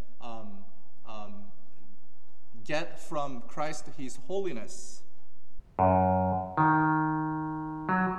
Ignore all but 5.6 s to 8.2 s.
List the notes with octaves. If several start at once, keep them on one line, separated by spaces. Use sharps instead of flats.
F#2
D#3
F#3